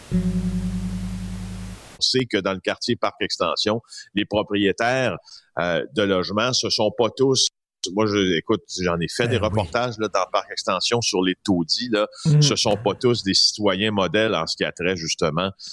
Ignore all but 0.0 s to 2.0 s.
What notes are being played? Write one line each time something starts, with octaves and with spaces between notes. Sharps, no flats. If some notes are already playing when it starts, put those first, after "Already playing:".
G#1 F3 F#3